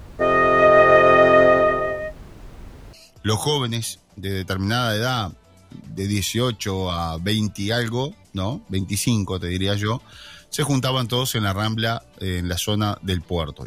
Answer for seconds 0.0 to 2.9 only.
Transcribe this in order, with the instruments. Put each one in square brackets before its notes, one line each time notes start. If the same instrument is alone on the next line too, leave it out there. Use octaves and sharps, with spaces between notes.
[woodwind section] F2 C3 D#5